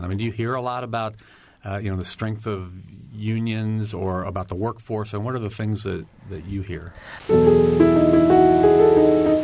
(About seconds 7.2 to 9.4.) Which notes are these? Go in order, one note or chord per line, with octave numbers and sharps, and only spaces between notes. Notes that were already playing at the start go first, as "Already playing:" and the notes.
E2 B2 F#3 A4
G#4
E4
D#4
E4
F#4
G#4
A4
D#4
D#4